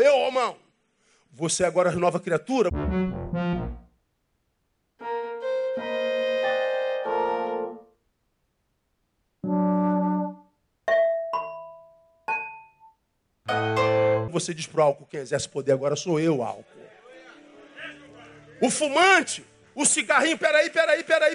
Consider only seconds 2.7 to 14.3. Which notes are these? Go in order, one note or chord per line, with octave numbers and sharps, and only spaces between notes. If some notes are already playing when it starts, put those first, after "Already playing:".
D2
F#3
F1
F3
A#1
A#3 A#4
C5
A#3 A#4 C5 D#5 B5
G#4 D5 F#5 G5 A6
F3 A3 A#3 A#4
F#3 D4
E5
B5
A5
A2 D#5 F#5
C5 D5